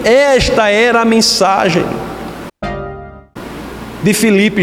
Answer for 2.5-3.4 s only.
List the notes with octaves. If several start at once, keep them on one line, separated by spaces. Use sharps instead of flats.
G1 C#2 G3 D#5 F5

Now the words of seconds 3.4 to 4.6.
de Filipe.